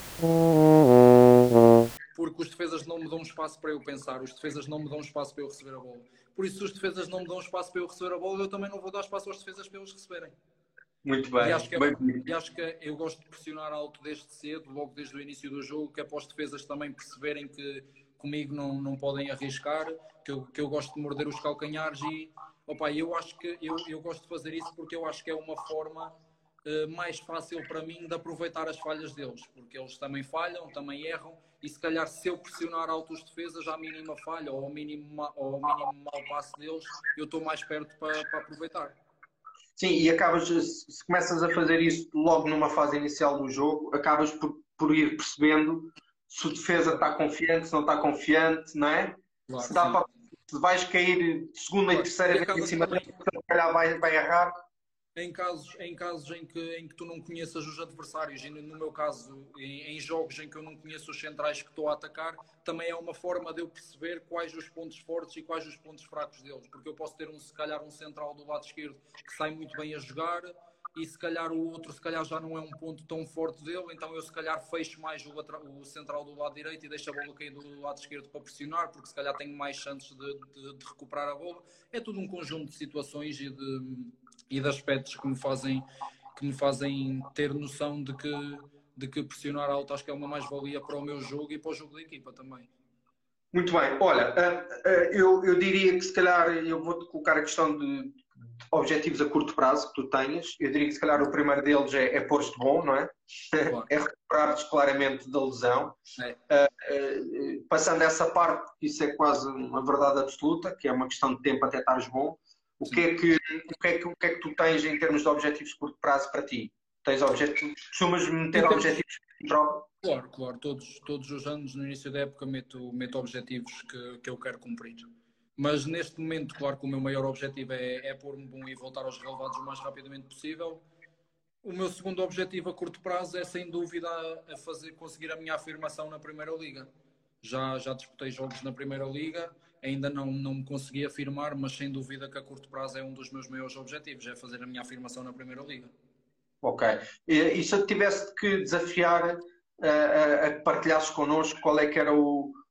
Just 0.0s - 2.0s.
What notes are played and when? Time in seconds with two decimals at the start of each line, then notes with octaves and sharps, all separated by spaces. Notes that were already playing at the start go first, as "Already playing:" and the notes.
0.21 E3
0.53 D#3
0.86 B2
1.51 A#2